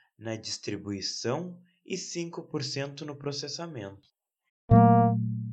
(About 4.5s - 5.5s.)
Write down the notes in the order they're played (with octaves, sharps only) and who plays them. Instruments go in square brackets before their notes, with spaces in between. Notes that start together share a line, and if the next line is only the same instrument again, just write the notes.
[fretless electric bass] A#2 F#3 A3 [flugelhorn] A#3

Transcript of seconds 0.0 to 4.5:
na distribuição e 5% no processamento.